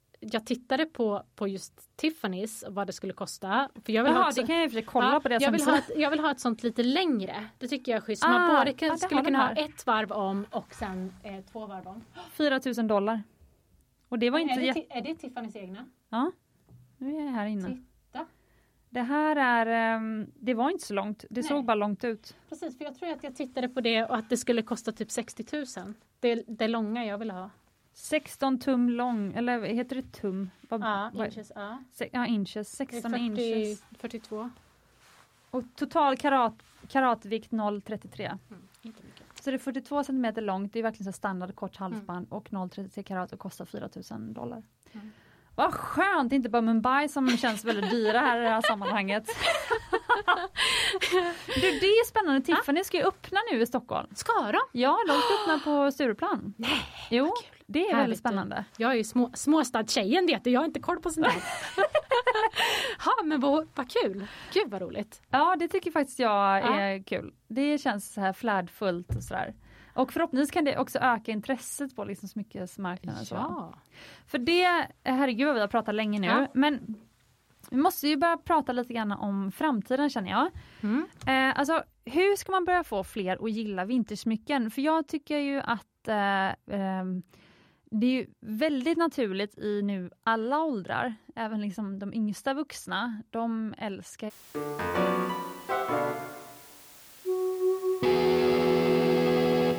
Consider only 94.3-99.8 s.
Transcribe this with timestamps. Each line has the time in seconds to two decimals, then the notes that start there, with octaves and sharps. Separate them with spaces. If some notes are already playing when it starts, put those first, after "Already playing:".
94.55 D3
94.79 F2
94.94 F3 F#3 B3 C#4 F#4 D5
95.29 B5
95.69 G4 C5 E5 F#5
95.88 B2 D3 D4 F5
97.26 F#4
98.03 B3 G#4